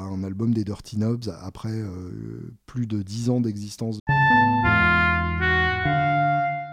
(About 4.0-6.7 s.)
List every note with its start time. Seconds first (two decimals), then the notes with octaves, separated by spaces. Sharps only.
4.09 C#3 A5
4.30 A2 B3
4.64 E2 G#2 F4
5.41 F#4
5.85 D3 F5